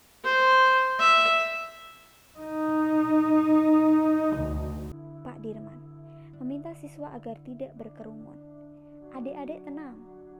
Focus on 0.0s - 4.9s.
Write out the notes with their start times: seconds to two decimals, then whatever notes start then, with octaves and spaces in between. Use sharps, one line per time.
0.24 C5
0.99 E5
2.39 D#4
4.36 D2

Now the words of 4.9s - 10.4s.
Pak Dirman, meminta siswa agar tidak berkerumun. Adik-adik tenang,